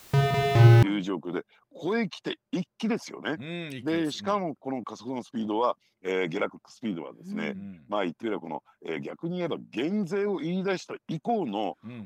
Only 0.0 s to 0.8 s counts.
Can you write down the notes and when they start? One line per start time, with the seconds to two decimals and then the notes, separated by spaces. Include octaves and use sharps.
0.14 C#3
0.34 C#3
0.55 A#2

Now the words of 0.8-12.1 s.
いう状況で、ここへ来て一気ですよね。ですしかもこの加速のスピードは、えー下落スピードはですね、うん。まあ言ってみればこの、えー逆に言えば減税を言い出した以降のうん。